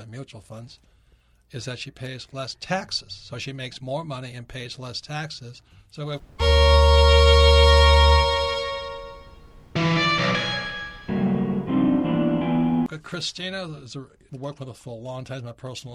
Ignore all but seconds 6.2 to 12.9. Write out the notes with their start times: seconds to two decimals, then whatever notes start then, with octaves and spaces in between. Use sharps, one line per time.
6.40 D2 A#4 C#5
9.76 E3
9.97 D5
10.18 B1
10.35 G#5
11.08 C#3 F#3 G3 A3 A#3
11.67 F3 G3 C4 D4 D#4
12.04 E3 A#3 B3 D4 E4 F4
12.41 E3 B3 F4 E5 G5 G#5